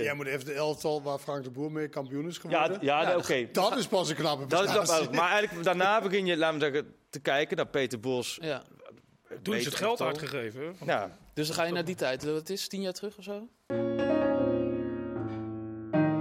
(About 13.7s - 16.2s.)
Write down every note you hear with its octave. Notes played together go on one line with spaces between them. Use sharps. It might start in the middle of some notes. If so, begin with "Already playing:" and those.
Already playing: A#2 C#4
C#4
D#4
C#4
A#2 C4
A2
A2 D#3 D#4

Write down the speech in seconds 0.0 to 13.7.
Jij, moet even de elftal waar Frank de Boer mee kampioen is geworden. Ja, ja, oké. Dat is pas een knappe prestatie. maar eigenlijk daarna begin je, laten we zeggen, te kijken naar Peter Bos. Ja. Toen is het geld uitgegeven. Ja. Dus dan ga je naar die tijd. Wat is tien jaar terug of zo?